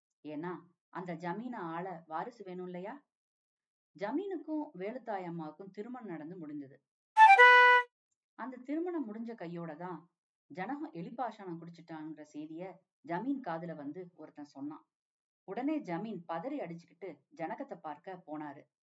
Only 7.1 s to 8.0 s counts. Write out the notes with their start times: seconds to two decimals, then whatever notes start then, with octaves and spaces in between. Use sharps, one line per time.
7.17 A5
7.27 G5
7.37 B4